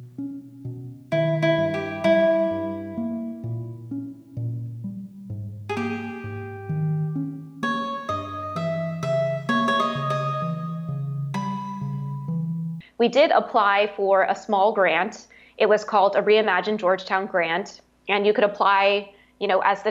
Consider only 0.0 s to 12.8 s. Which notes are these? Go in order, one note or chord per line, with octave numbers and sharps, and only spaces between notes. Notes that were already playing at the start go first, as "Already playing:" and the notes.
Already playing: B2
C#4
B2
D#3 E4
E4
G2
G4
G3 E4
G2
A#3
A#2
C#4
A#2
G3
G#2
G#4
A#3 G4
G#2
D#3
C#4
A#3 C#5
G2 D#5
E3 E5
C#3 E5
A#3 C#5
C#5
D#5
C#3
D#5
E3
C#3
G3 B5
C#3
E3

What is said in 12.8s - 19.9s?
we did apply for a small grant. It was called a Reimagine Georgetown grant, and you could apply, you know, as the